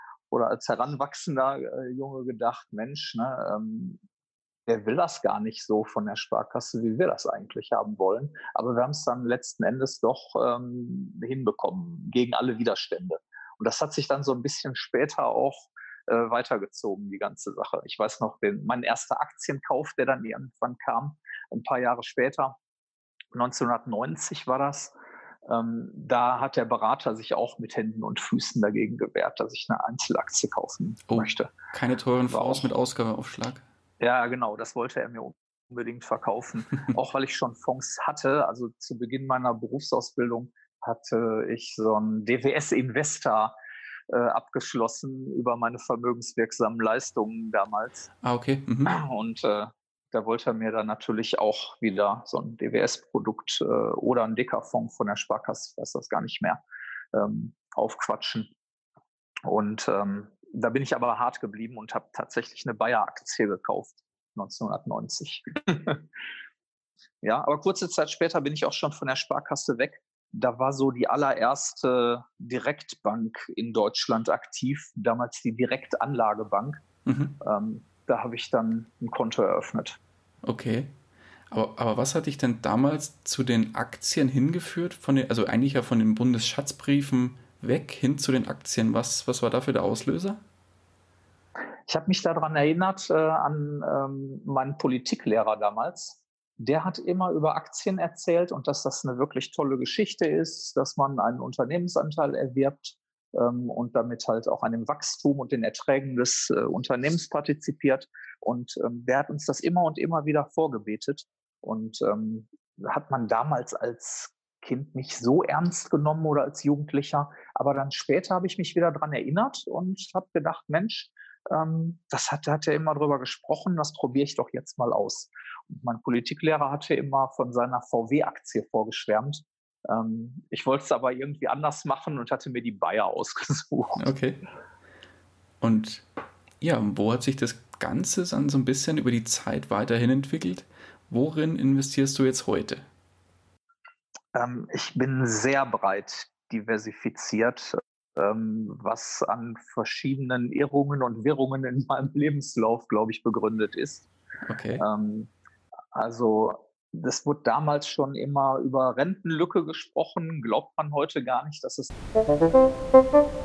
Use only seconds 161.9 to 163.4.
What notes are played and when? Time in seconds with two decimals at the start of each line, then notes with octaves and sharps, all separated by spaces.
162.15 A3
162.28 D3
162.41 E3
162.54 C4
162.94 C4
163.13 D4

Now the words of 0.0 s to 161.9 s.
oder als heranwachsender äh, Junge gedacht, Mensch, ne, ähm, der will das gar nicht so von der Sparkasse, wie wir das eigentlich haben wollen. Aber wir haben es dann letzten Endes doch ähm, hinbekommen, gegen alle Widerstände. Und das hat sich dann so ein bisschen später auch äh, weitergezogen, die ganze Sache. Ich weiß noch, den, mein erster Aktienkauf, der dann irgendwann kam, ein paar Jahre später, 1990 war das, ähm, da hat der Berater sich auch mit Händen und Füßen dagegen gewehrt, dass ich eine Einzelaktie kaufen oh, möchte. Keine teuren Fonds mit Ausgabeaufschlag? Ja, genau, das wollte er mir unbedingt verkaufen. auch weil ich schon Fonds hatte. Also zu Beginn meiner Berufsausbildung hatte ich so ein DWS Investor äh, abgeschlossen über meine vermögenswirksamen Leistungen damals. Ah, okay. Mhm. Und äh, da wollte er mir dann natürlich auch wieder so ein DWS-Produkt äh, oder ein Dicker-Fonds von der Sparkasse, ich weiß das gar nicht mehr, ähm, aufquatschen. Und ähm, da bin ich aber hart geblieben und habe tatsächlich eine Bayer-Aktie gekauft, 1990. ja, aber kurze Zeit später bin ich auch schon von der Sparkasse weg. Da war so die allererste Direktbank in Deutschland aktiv, damals die Direktanlagebank. Mhm. Ähm, da habe ich dann ein Konto eröffnet. Okay. Aber, aber was hat dich denn damals zu den Aktien hingeführt? Von den, also eigentlich ja von den Bundesschatzbriefen weg hin zu den Aktien. Was, was war dafür der Auslöser? Ich habe mich daran erinnert äh, an ähm, meinen Politiklehrer damals. Der hat immer über Aktien erzählt und dass das eine wirklich tolle Geschichte ist, dass man einen Unternehmensanteil erwirbt ähm, und damit halt auch an dem Wachstum und den Erträgen des äh, Unternehmens partizipiert. Und ähm, der hat uns das immer und immer wieder vorgebetet. Und ähm, hat man damals als Kind nicht so ernst genommen oder als Jugendlicher. Aber dann später habe ich mich wieder dran erinnert und habe gedacht, Mensch, ähm, das hat, hat er immer drüber gesprochen, das probiere ich doch jetzt mal aus. Und mein Politiklehrer hatte immer von seiner VW-Aktie vorgeschwärmt. Ähm, ich wollte es aber irgendwie anders machen und hatte mir die Bayer ausgesucht. Okay. Und ja, wo hat sich das Ganze dann so ein bisschen über die Zeit weiterhin entwickelt? Worin investierst du jetzt heute? Ähm, ich bin sehr breit diversifiziert, ähm, was an verschiedenen Irrungen und Wirrungen in meinem Lebenslauf, glaube ich, begründet ist. Okay. Ähm, also das wurde damals schon immer über Rentenlücke gesprochen, glaubt man heute gar nicht, dass es